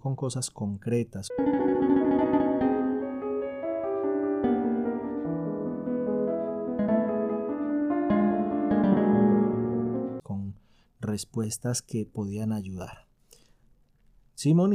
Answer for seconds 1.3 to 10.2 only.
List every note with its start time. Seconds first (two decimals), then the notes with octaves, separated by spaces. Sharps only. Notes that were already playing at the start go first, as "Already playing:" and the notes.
Already playing: B4
1.38 C#4 A#4
1.46 D4
1.53 C#4
1.59 D4 F#4
1.68 C#4
1.75 D4
1.80 B3 C#4
1.90 D4
1.96 C#4
2.00 D4 D#4
2.11 C#4
2.19 D4 D#4
2.26 C#4
2.33 D4
2.40 C#4 D#4
2.61 C4 G#4
2.81 G#4
3.02 C#5
3.22 G#4
3.42 C#5
3.63 E4
3.83 G4
4.04 D4
4.23 G4
4.43 A#3 B3
4.64 A#3
4.85 A#4
5.04 D4
5.25 E3
5.46 G#3
5.66 B3
5.86 B3
6.07 G#3
6.27 E4
6.47 G#4
6.67 B3
6.79 G#3
6.88 A3 E4
7.08 G#4
7.29 G#4
7.49 D4
7.70 D4
7.90 F4
8.10 G#3 F4
8.31 A3
8.51 D4
8.71 G#3 A#3
8.84 G3
8.92 F#3 G#3
9.12 A#2
9.32 A#3
9.53 A#2
9.73 A#3
9.94 C4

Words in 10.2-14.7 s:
con respuestas que podían ayudar. Simón